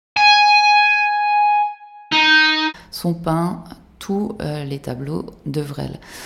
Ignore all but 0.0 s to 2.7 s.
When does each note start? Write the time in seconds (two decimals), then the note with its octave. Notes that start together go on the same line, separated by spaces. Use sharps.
0.17 G#5
2.12 D#4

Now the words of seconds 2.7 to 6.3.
sont peints tous les tableaux de Vrel.